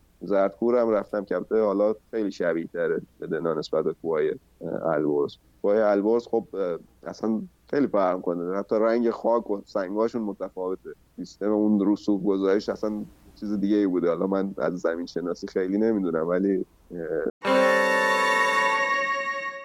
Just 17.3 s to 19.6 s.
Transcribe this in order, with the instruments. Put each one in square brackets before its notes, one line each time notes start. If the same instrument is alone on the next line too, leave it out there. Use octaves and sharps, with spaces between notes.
[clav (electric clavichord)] G3 C4 [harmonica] A4 B4 A5 [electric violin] C#5 A#6